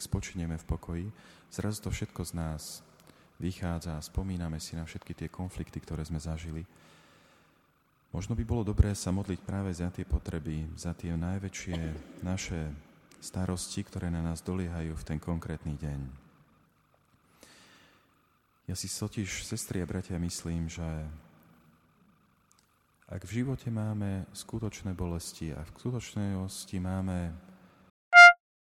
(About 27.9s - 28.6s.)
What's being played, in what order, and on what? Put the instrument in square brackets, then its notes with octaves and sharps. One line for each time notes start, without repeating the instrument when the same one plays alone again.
[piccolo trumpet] F5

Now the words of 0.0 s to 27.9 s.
tak spočineme v pokoji, zrazu to všetko z nás vychádza a spomíname si na všetky tie konflikty, ktoré sme zažili. Možno by bolo dobré sa modliť práve za tie potreby, za tie najväčšie naše starosti, ktoré na nás doliehajú v ten konkrétny deň. Ja si totiž, sestri a bratia, myslím, že ak v živote máme skutočné bolesti a v skutočnosti máme,